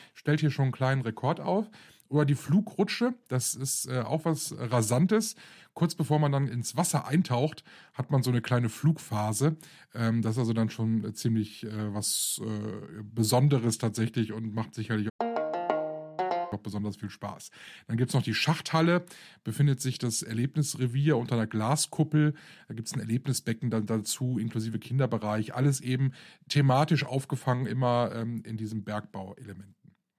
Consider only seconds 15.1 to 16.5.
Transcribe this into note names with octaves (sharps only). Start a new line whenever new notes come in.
A#3
D#3
F3
D#3
F#3
F3